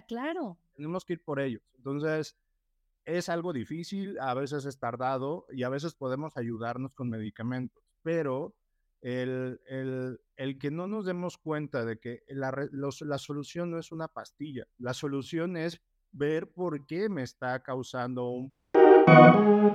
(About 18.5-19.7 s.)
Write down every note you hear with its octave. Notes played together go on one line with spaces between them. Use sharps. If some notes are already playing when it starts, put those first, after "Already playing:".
D#4 F#4 G4 A#4
D#3 F3 B3 D#5 F#5 C#6
G#3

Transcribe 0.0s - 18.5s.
claro. Tenemos que ir por ellos. Entonces, es algo difícil, a veces es tardado y a veces podemos ayudarnos con medicamentos, pero el, el, el que no nos demos cuenta de que la, la solución no es una pastilla, la solución es ver por qué me está causando un